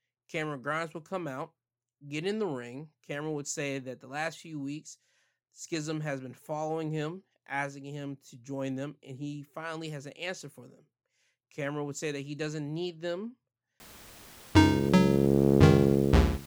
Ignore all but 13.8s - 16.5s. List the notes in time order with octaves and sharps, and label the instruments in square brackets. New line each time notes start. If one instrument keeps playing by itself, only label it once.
[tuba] C#2 [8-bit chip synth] F#2 D#4
[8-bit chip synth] F#3
F#2 D#3
A#1 D#2